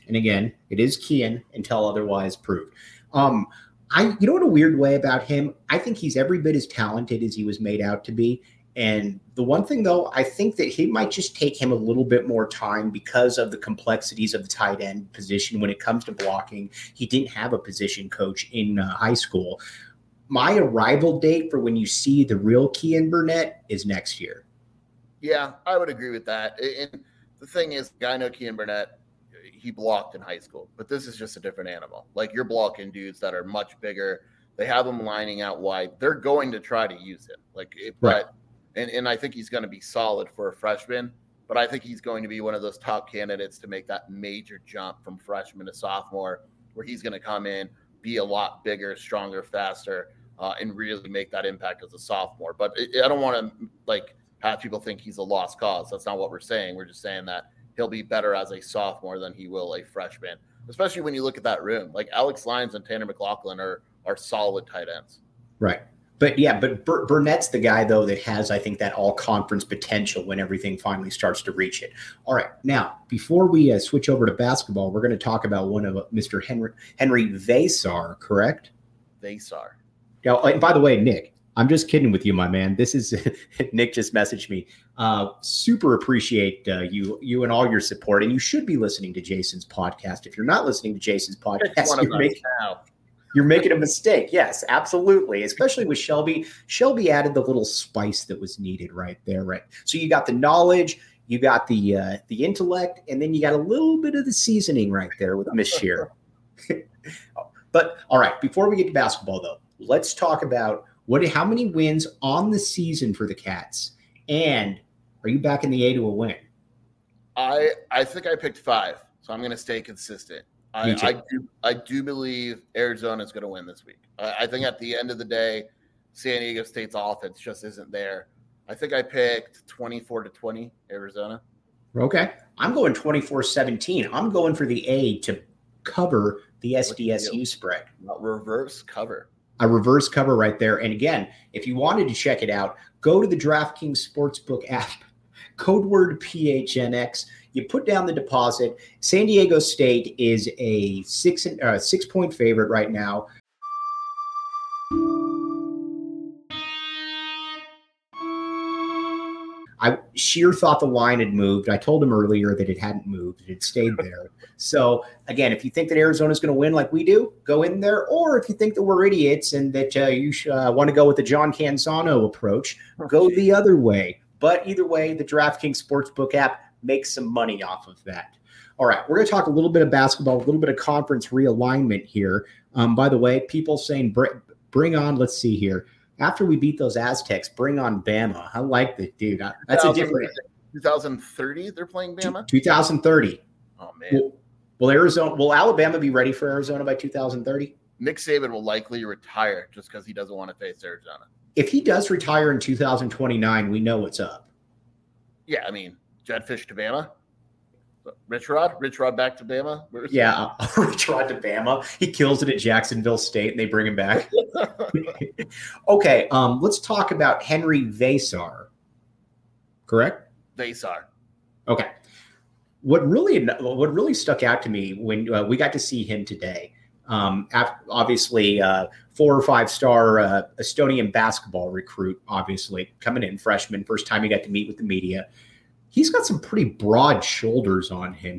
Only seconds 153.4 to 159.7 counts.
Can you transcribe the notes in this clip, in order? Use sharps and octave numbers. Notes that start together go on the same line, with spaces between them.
D6
D4 E4
D#4
E4 C#6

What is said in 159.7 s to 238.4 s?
I Scheer thought the line had moved. I told him earlier that it hadn't moved; it had stayed there. so again, if you think that Arizona is going to win like we do, go in there. Or if you think that we're idiots and that uh, you uh, want to go with the John Canzano approach, go the other way. But either way, the DraftKings Sportsbook app makes some money off of that. All right, we're going to talk a little bit of basketball, a little bit of conference realignment here. Um, by the way, people saying bring on, let's see here. After we beat those Aztecs, bring on Bama. I like the dude. That's a different. 2030, they're playing Bama? 2030. Oh, man. Will, will Arizona, will Alabama be ready for Arizona by 2030? Nick Saban will likely retire just because he doesn't want to face Arizona. If he does retire in 2029, we know what's up. Yeah, I mean, Jedd Fisch to Bama. Rich Rod, Rich Rod back to Bama. Yeah, Rich Rod to Bama. He kills it at Jacksonville State, and they bring him back. okay, um, let's talk about Henry Veesaar. Correct. Veesaar. Okay. What really, what really stuck out to me when uh, we got to see him today. Um, obviously, uh, four or five star uh, Estonian basketball recruit, obviously coming in freshman, first time he got to meet with the media he's got some pretty broad shoulders on him.